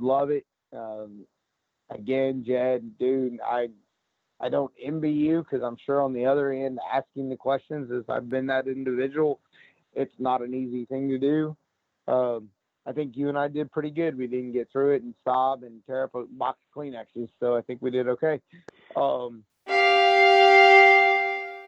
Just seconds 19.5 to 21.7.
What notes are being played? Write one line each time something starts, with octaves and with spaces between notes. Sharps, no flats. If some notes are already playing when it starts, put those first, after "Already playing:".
G4 F5